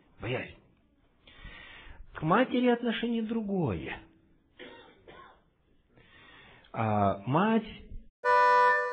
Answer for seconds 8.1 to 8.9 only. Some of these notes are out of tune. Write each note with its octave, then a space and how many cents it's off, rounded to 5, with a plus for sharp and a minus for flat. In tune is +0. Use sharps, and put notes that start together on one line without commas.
B4 +0 D5 +15